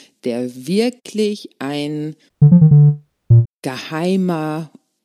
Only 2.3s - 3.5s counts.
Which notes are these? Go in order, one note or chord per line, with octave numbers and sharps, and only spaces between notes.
D3
F3
D#3
D3
A#2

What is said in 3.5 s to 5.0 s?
geheimer